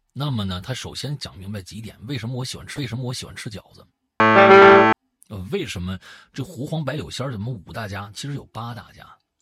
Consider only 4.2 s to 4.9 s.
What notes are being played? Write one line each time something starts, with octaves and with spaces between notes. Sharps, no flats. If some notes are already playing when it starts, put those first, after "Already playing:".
Already playing: A2
G3
G3
A2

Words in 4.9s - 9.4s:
呃，为什么这胡黄白柳仙怎么五大家？其实有八大家。